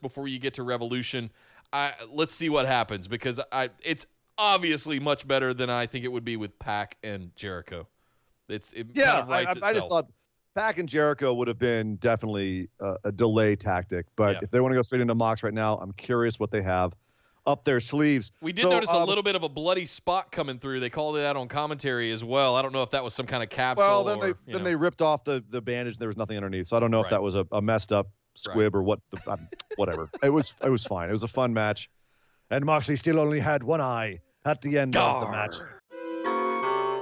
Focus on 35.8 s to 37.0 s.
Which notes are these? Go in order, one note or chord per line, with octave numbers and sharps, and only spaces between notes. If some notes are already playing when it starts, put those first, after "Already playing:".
E4 B4 C5
A#3 C#4 F#4 G#4 C#6
C3 F#3 A4 D5 D6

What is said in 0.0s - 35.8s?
before you get to Revolution. I, let's see what happens because I it's obviously much better than I think it would be with Pac and Jericho. It's it yeah, kind of I, I, I just thought Pac and Jericho would have been definitely a, a delay tactic. But Yeah. if they want to go straight into Mox right now, I'm curious what they have up their sleeves. we did So, notice a um, little bit of a bloody spot coming through. They called it out on commentary as well. I don't know if that was some kind of capsule. Well, then or, they then know. they ripped off the the bandage. and There was nothing underneath, so I don't know Right. if that was a, a messed up squib or what. The, um, whatever. It was it was fine. It was a fun match, and Moxley still only had one eye at the end of the match.